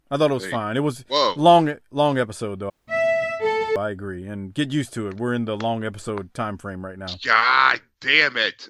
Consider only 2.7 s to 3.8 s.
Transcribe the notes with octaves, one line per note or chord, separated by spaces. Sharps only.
E5
A4